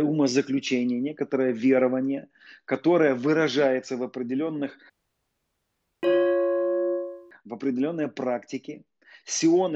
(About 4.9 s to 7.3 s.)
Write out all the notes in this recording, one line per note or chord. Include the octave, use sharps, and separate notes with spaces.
F4 C#5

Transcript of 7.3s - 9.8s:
в определенной практике. Сион–